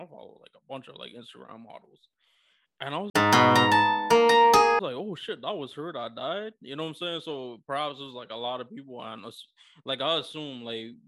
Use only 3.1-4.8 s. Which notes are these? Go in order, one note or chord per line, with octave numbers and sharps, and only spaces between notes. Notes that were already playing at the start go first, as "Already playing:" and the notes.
G#2
B2
A#5
A5
A#3
A#5
G#4